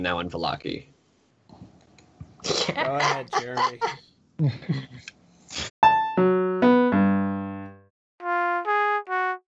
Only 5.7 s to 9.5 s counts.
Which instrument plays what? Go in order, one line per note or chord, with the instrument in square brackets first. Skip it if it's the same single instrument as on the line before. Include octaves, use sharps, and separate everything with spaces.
[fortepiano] A5
F#3
B3
G2
[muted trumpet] F4
G#4
F#4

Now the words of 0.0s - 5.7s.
now and Vallaki. Go ahead, Jeremy.